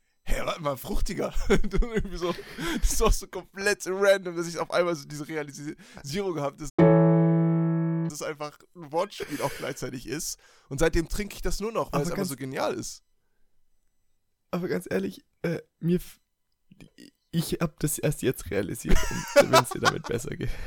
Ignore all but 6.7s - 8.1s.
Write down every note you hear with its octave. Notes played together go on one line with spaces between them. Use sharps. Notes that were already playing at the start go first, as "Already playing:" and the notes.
E3 A4 C#5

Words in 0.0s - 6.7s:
hä, warte mal, fruchtiger. irgendwie so, das ist auch so komplett random, dass ich auf einmal so diese Realisierung habe, dass